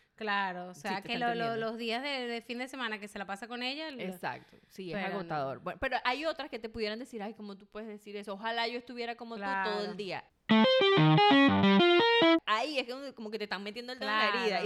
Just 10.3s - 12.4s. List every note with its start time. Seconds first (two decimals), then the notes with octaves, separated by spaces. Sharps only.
10.51 A3
10.64 C5
10.81 G4
10.97 D#3
11.18 G#4
11.31 C#4
11.48 G2
11.63 G3
11.80 F4
11.99 A#4
12.22 E4